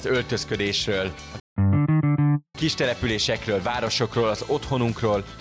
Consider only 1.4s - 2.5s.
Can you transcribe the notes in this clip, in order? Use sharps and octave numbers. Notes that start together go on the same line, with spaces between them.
G2
D3
D#3
D3
D3